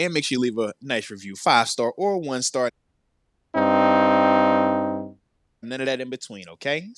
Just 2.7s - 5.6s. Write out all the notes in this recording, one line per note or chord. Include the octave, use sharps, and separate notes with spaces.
G2 C4 D#4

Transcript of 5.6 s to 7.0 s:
None of that in between, okay?